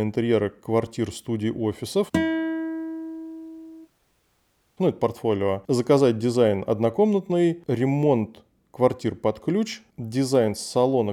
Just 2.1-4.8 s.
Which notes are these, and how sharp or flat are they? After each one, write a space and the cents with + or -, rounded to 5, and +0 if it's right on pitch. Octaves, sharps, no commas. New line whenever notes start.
E4 -35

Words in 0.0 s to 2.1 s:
интерьера квартир, студий, офисов,